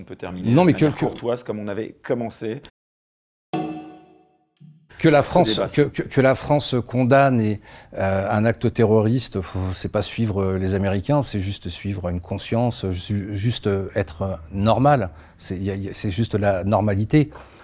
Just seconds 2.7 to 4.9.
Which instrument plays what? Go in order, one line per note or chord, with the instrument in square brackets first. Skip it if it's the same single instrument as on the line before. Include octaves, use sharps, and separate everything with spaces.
[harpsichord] D#2 D3 F#4 A4 A5